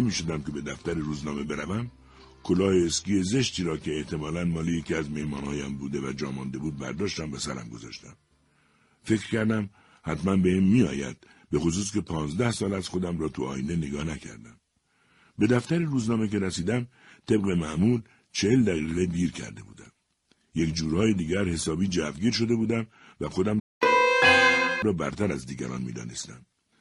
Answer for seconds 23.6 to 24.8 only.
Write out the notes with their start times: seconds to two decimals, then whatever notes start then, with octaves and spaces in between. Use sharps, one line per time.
23.83 B4 C5
24.22 F3 B3 C4 G#6 D#7 F#7